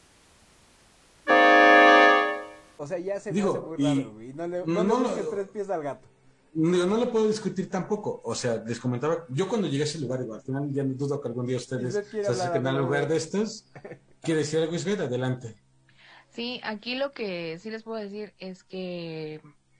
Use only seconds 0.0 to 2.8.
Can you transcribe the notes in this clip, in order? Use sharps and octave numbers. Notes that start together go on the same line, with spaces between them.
A#3 C4 D#4 G#4 C#5 D5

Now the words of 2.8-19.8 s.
O sea, ya se me hace muy raro, güey. No le, no, no, tres pies al gato. No, no le puedo discutir tampoco. O sea, les comentaba, yo cuando llegué a ese lugar, igual, al final ya no dudo que algún día ustedes se acerquen al lugar de estos. ¿Quiere decir algo, Isbeth? Adelante. Sí, aquí lo que sí les puedo decir es que